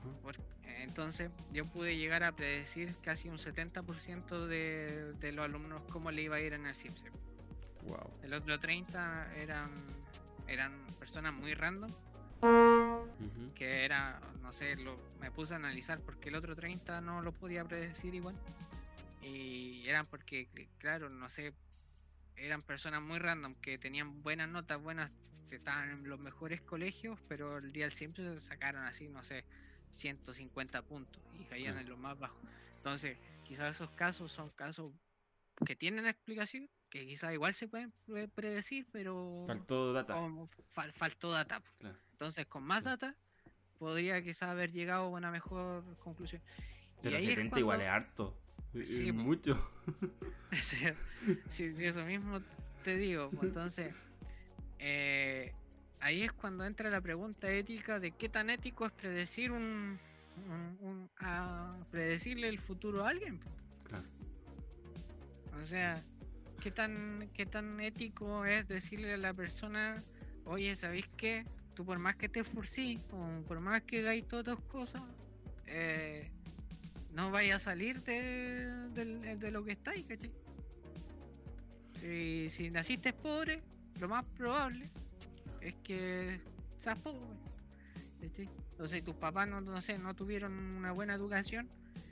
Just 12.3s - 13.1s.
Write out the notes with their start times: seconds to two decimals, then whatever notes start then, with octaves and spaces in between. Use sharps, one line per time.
12.43 A#3